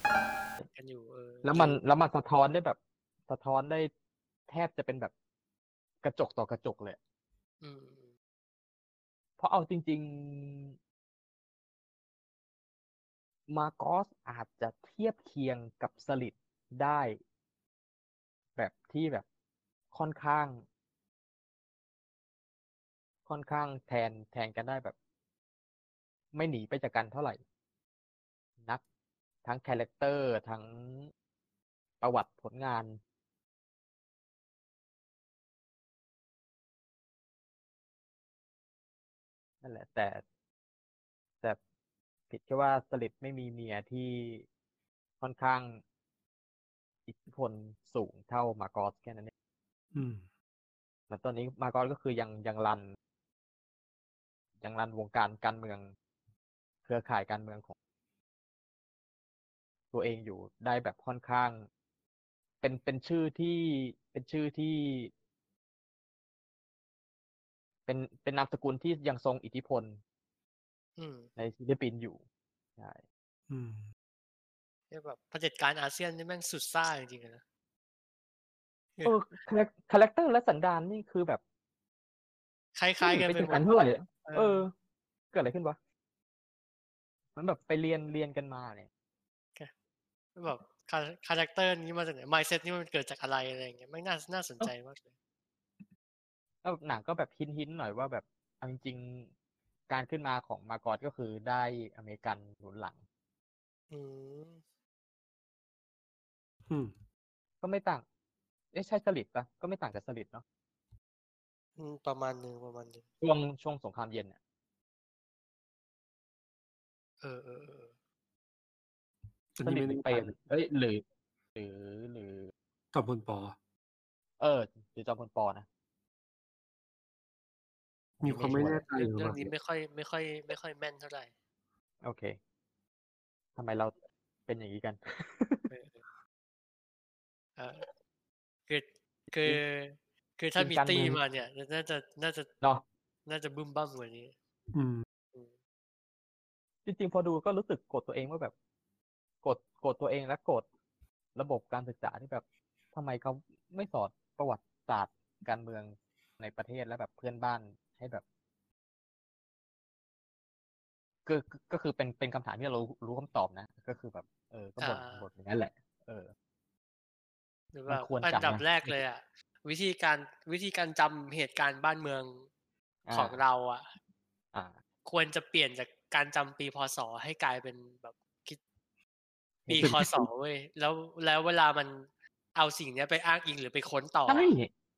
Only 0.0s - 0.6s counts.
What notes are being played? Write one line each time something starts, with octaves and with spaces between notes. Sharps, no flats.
G5 G#5 F6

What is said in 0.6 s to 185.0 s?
กันอยู่เออแล้วมันแล้วมันสะท้อนได้แบบสะท้อนได้แทบจะเป็นแบบกระจกต่อกระจกเลยอืมเพราะเอาจริงๆ มาโกอสอาจจะเทียบเคียงกับสฤษดิ์ได้แบบที่แบบค่อนข้างค่อนข้างแทนแทนกันได้แบบไม่หนีไปจากกันเท่าไหร่นัก ทั้ง character ทั้ง ประวัติผลงานนั่นแหละ แต่แต่ผิดแค่ว่าสลิดไม่มีเมียที่ค่อนข้างอิทธิพลสูงเท่ามากอสแค่นั้นเองอืมแล้วตอนนี้มาโกอสก็คือยังยังรันยังรันวงการการเมืองเครือข่ายการเมืองของตัวเองอยู่ได้แบบค่อนข้างเป็นเป็นชื่อที่เป็นชื่อที่เป็นเป็นนามสกุลที่ยังทรงอิทธิพลอืมในฟิลิปปินส์อยู่ใช่อืมเรียกแบบเผด็จการอาเซียนนี่แม่งสุดซ่าจริงๆเลยนะเออคาแรคคาแรคเตอร์และสันดานนี่คือแบบคล้ายๆกันไม่ไปเป็นหมกัดนเท่าไหร่เอเอออเกิดอะไรขึ้นวะมันแบบไปเรียนเรียนกันมาเนี่ยแบบคา คาแรคเตอร์นี้มาจากไหน mindset นี่มันเกิดจากอะไรอะไรอย่างเงี้ยไม่งน่าน่าสนใจมากเลย แล้วหนังก็แบบหินหินๆหน่อยว่าแบบเอาจริงๆการขึ้นมาของมาร์กอตก็คือได้อเมริกันหนุนหลังอืมอืมก็ไม่ต่างเอ๊ะใช่สลิดปะก็ไม่ต่างจากสลิดเนาะอืมประมาณหนึ่งประมาณหนึ่งช่วงช่วงสงครามเย็นเนี่ยเออเออเอออันสนี้ลิดไม่หรือแน่เปใจนเอ้ยหรือหรือหรือตอบพลปอเออหรือจอมพลปอนะมีความไม่แน่ใจเรื่องอยู่เรื่องว่านี้ไม่ค่อยไม่ค่อย ไม่ค่อยแม่นเท่าไหร่โอเคทำไมเราเป็นอย่างนี้กันเออเออคือคือคือถ้ามีการตีเมืองมาเนี่ย น่าจะน่าจะเนาะน่าจะบึ้มบ้ามกว่านี้อืมอืมจริงๆพอดูก็รู้สึกกดตัวเองว่าแบบกดกดตัวเองและกดระบบการศึกษาที่แบบทำไมเขาไม่สอนประวัติศาสตร์การเมืองในประเทศและแบบเพื่อนบ้านให้แบบก็ก็ก็คือเป็นเป็นคำถามที่เรารู้รู้คำตอบนะ ก็คือแบบ เออก็บ่นอ่าบ่นอย่างนั้นแหละเออหรือมัว่านควรอันจำดับนะแรกเลยอะวิธีการวิธีการจำเหตุการณ์บ้านเมืองอ่าของเราอะอ่าควรจะเปลี่ยนจากการจำปีพศให้กลายเป็นแบบคิดปีคศเว้ยแล้วแล้วเวลามันเอาสิ่งเนี้ยไปอ้างอิงหรือไปค้นต่อใช่